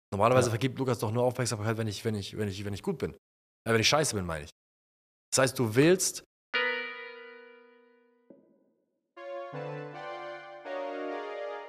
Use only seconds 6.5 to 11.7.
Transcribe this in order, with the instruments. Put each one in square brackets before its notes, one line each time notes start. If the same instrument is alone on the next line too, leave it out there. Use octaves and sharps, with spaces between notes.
[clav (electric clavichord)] B3 A#4 B4
[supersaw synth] F4 C#5
D3 C4 B4 A5
F4 D5 F#5 G5 C6
D4 F#4 A#4 C#5 D#5 F5
G#4 A#4 D5 D#5 F5